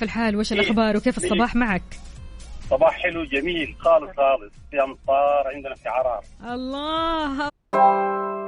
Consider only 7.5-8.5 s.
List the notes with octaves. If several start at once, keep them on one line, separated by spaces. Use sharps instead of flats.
G3 C5 E5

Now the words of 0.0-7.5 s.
الحال؟ وش إيه. الأخبار؟ وكيف إيه. الصباح معك؟ صباح حلو جميل. خالص خالص في أمطار عندنا في عرار. الله